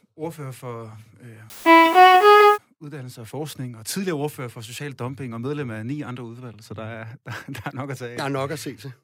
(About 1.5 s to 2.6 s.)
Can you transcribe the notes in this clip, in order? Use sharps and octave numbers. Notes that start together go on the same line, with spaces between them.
E4
F#4
G#4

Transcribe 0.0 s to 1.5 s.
ordfører for øh,